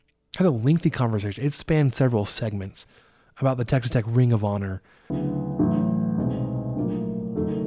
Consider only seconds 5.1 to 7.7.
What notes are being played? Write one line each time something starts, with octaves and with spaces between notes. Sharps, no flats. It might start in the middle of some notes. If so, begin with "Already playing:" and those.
Already playing: D2 C#3 F#3 B3 E4
A1 A2 F#3
C2 B2 G#3 C4 D#4
A#1 A2 F#3 A#3
F#1 F#2 D#3 F#3 A3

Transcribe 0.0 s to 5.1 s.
had a lengthy conversation. It spanned several segments about the Texas Tech Ring of Honor,